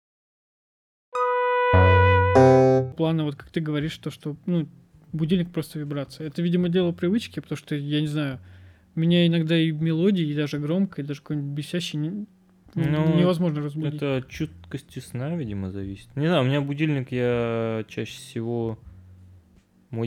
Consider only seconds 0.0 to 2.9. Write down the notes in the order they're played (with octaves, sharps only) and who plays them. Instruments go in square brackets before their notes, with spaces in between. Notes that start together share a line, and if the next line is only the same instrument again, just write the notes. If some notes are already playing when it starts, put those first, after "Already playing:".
[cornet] B4 [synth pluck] D#6
[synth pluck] F#2
[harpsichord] C3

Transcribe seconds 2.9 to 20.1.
плана, вот как ты говоришь, то, что, ну, будильник просто вибрация. Это, видимо, дело привычки, потому что, я не знаю, меня иногда и мелодии, и даже громко, и даже какой-нибудь бесящий не- Ну, невозможно разбудить. Это от чуткости сна, видимо, зависит. Не знаю, у меня будильник, я чаще всего... Мой